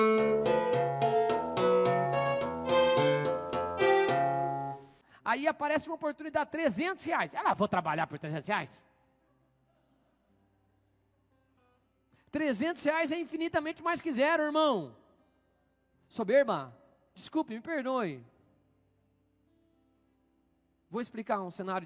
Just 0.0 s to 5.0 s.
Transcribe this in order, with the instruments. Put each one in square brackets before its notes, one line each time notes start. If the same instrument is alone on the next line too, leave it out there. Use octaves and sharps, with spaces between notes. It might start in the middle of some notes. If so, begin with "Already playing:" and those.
Already playing: [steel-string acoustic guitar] A3
D2
[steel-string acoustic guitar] F3 [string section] B4
[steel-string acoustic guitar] C#3
[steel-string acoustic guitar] A#3 [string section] A4
[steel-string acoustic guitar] E2
[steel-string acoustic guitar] F#3 [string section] B4
[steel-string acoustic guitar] C#3
[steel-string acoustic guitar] E2 [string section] C#5
[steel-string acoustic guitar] E2
[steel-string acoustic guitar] F3 [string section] C5
[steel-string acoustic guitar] D3
F2
F2
[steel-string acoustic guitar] F3 [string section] G4
[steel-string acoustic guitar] C#3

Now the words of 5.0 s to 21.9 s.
Aí aparece uma oportunidade, 300 reais. Ah, vou trabalhar por 300 reais? 300 reais é infinitamente mais que zero, irmão. Soberba. Desculpe, me perdoe. Vou explicar um cenário